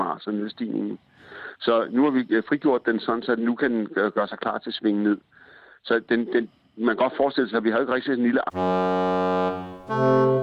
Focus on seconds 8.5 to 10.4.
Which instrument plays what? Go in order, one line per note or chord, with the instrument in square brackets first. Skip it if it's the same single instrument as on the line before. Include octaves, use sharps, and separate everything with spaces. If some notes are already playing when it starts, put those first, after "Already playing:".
[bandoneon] F#2
[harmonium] C3 [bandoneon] A3